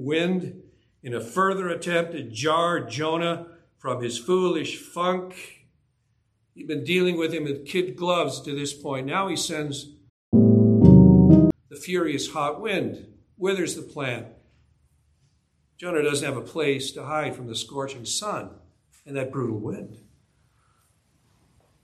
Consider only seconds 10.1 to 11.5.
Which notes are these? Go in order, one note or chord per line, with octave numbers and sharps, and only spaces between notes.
A2 G3 B3
E2 C3 D#3 F#3
E3 G3 D#4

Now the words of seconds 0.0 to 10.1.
wind in a further attempt to jar Jonah from his foolish funk. He'd been dealing with him with kid gloves to this point. Now he sends